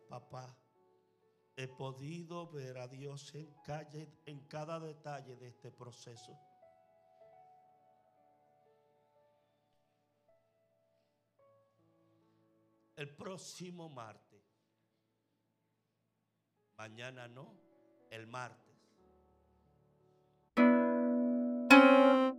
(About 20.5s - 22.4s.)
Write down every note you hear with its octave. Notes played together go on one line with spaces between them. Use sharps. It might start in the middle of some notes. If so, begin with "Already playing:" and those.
B3 D4 E4
C4 C#4